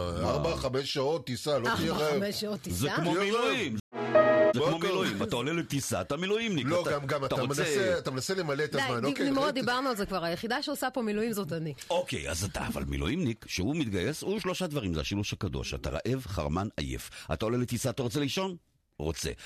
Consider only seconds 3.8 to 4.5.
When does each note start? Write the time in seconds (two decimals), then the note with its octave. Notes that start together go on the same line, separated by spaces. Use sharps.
3.92 B2 A#3 E4 G#4
4.15 D#5